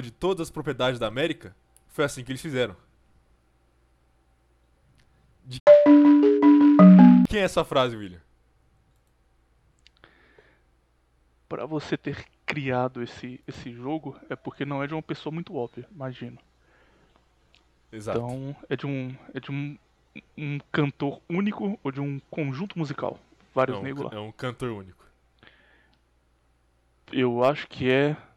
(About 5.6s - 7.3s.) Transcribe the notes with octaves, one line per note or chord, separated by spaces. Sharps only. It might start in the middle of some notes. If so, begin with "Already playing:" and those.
D5
D4
D4
G#4
D4
D4
F#3
B3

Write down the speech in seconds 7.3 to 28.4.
quem é essa frase, William? Pra você ter criado esse, esse jogo, é porque não é de uma pessoa muito óbvia, imagino. Exato. Então, é de um. É de um, um cantor único ou de um conjunto musical? Vários é, um, negros lá. é um cantor único. Eu acho que é